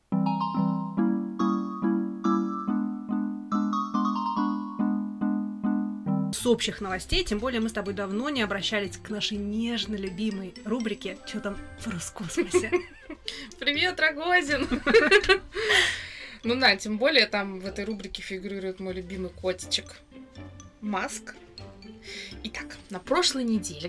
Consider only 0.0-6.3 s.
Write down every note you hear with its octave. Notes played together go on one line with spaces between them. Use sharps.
E3 G3 C4
G#5 A#5
A#5 C6
E3 G3 C4
G3 A#3 C#4 E4
G3 A#3 C#4 E4 C#6 D#6
G3 A#3 C#4 E4
G3 A#3 C#4 E4 D6 E6
G#3 B3 D4
G#3 B3 D4
G#3 B3 D4 D6 E6
C#6 D#6
G#3 B3 D4 C6 D6
C#6 D#6
A#5 C6
A#5 C6
G#3 B3 D4 B5 C#6
G#3 B3 D4
G#3 B3 D4
G#3 B3 D4
D#3 G3 C4